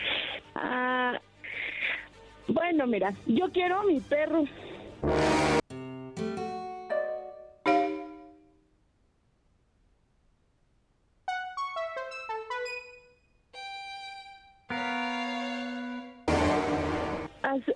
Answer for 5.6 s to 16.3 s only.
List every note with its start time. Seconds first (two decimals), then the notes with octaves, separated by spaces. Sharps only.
5.70 C3
6.17 G3 A3
6.37 F#4
6.90 C5 D5 D#5
7.66 D#4 G4 C#5 F5
11.28 F#5
11.57 C#6
11.76 E5
11.96 C5
12.11 E6
12.29 A4
12.50 B4
12.65 D#7
13.54 G5
14.70 B3 A#4 C#5 F5